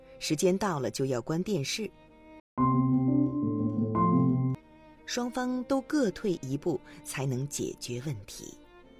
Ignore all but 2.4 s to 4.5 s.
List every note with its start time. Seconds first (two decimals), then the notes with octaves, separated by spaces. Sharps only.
2.58 C3 C6
2.74 C3
2.92 C3
3.08 D4
3.26 D4
3.42 A2
3.59 A2
3.77 A2
3.94 F3 C6
4.12 C3
4.29 C3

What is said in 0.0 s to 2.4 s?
时间到了就要关电视。